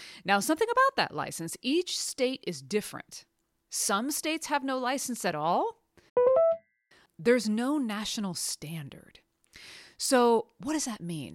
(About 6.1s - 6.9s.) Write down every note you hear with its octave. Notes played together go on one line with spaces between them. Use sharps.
B4
C5
E5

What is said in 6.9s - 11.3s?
there's no national standard. So, what does that mean?